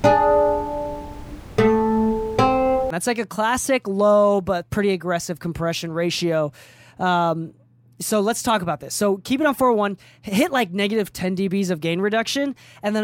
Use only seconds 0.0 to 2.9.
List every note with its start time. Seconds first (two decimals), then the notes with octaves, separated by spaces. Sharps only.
0.04 D4 G#4
1.58 A3
2.39 C4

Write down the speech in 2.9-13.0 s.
That's like a classic low but pretty aggressive compression ratio. Um, so let's talk about this. So keep it on 401, hit like negative 10 dBs of gain reduction, and then